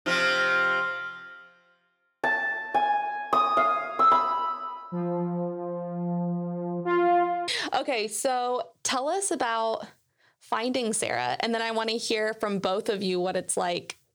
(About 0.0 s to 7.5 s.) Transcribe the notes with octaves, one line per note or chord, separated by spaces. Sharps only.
C3 F3 F4
A5
G#5
D#6
F5
E6
B5
F3
F4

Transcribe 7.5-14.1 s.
Okay, so tell us about finding Sara, and then I want to hear from both of you what it's like